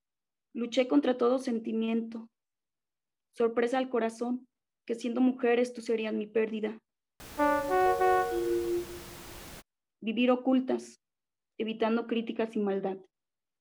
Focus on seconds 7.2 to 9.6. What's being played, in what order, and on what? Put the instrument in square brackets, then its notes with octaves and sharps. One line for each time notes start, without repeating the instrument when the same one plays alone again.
[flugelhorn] D4 [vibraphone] C#5
[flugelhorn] F#4
[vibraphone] A#4
[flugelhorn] F#4
[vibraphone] F4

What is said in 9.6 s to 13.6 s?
Vivir ocultas, evitando críticas y maldad.